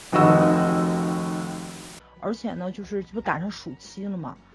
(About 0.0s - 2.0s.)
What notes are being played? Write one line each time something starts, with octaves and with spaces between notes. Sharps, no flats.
F1 D#2 F#4 D#5 E6